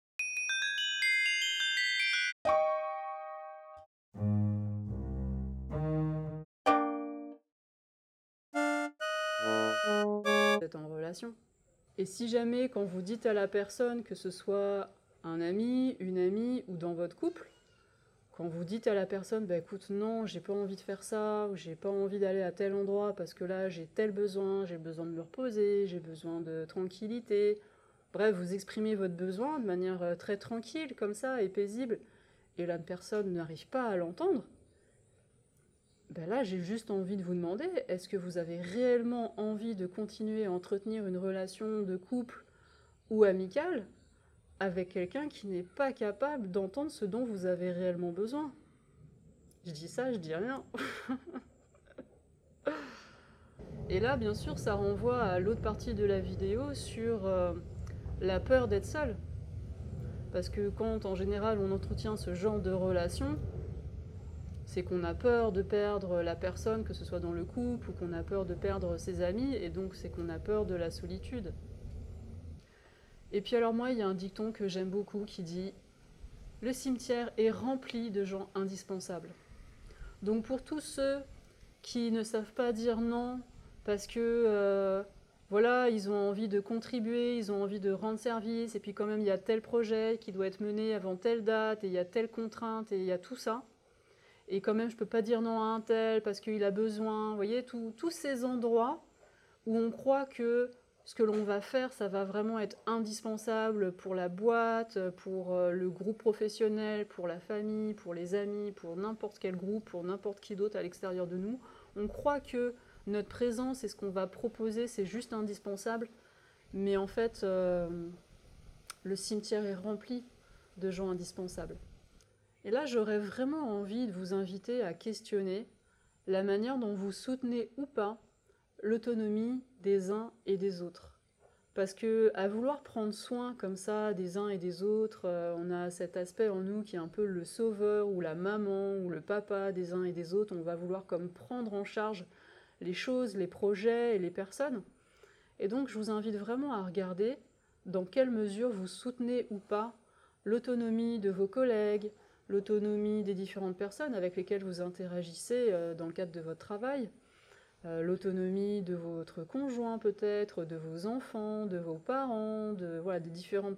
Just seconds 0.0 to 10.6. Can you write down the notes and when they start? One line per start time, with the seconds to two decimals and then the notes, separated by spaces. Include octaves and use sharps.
0.19 D#7
0.37 D#7
0.49 G6
0.62 G#6
0.78 F#7
1.02 C7
1.26 F7
1.42 G7
1.60 G6
1.77 B6
2.00 D7
2.13 F#6
2.45 D#5 G5 C#6
4.16 G#2
4.89 C2
5.71 D#3
6.66 A#3 D4 G5
8.55 D4 F5
9.01 D#5 F#6
9.42 A2
9.86 G#3
10.25 G#3 C#5 D6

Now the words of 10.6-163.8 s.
êtes en relation. Et si jamais, quand vous dites à la personne, que ce soit un ami, une amie ou dans votre couple, quand vous dites à la personne, bah écoute, non, j'ai pas envie de faire ça, ou j'ai pas envie d'aller à tel endroit parce que là j'ai tel besoin, j'ai besoin de me reposer, j'ai besoin de tranquillité. Bref, vous exprimez votre besoin de manière euh, très tranquille, comme ça, et paisible, et la personne n'arrive pas à l'entendre. Ben là, j'ai juste envie de vous demander, est-ce que vous avez réellement envie de continuer à entretenir une relation de couple ou amicale avec quelqu'un qui n'est pas capable d'entendre ce dont vous avez réellement besoin? Je dis ça, je dis rien. Et là, bien sûr, ça renvoie à l'autre partie de la vidéo sur euh, la peur d'être seul. Parce que quand, en général, on entretient ce genre de relation, c'est qu'on a peur de perdre la personne, que ce soit dans le couple, ou qu'on a peur de perdre ses amis, et donc c'est qu'on a peur de la solitude. Et puis alors moi, il y a un dicton que j'aime beaucoup qui dit⁇ Le cimetière est rempli de gens indispensables⁇ Donc pour tous ceux qui ne savent pas dire non, parce que euh, voilà, ils ont envie de contribuer, ils ont envie de rendre service, et puis quand même il y a tel projet qui doit être mené avant telle date, et il y a telle contrainte, et il y a tout ça, et quand même je peux pas dire non à un tel parce qu'il a besoin, vous voyez, tous ces endroits où on croit que ce que l'on va faire, ça va vraiment être indispensable pour la boîte, pour euh, le groupe professionnel, pour la famille, pour les amis, pour n'importe quel groupe, pour n'importe qui d'autre à l'extérieur de nous. On croit que notre présence et ce qu'on va proposer, c'est juste indispensable, mais en fait, euh, le cimetière est rempli de gens indispensables. Et là, j'aurais vraiment envie de vous inviter à questionner la manière dont vous soutenez ou pas l'autonomie des uns et des autres. Parce que à vouloir prendre soin comme ça des uns et des autres, euh, on a cet aspect en nous qui est un peu le sauveur ou la maman ou le papa des uns et des autres. On va vouloir comme prendre en charge les choses, les projets et les personnes. Et donc je vous invite vraiment à regarder dans quelle mesure vous soutenez ou pas l'autonomie de vos collègues, l'autonomie des différentes personnes avec lesquelles vous interagissez euh, dans le cadre de votre travail, euh, l'autonomie de votre conjoint peut-être, de vos enfants, de vos parents, de des différentes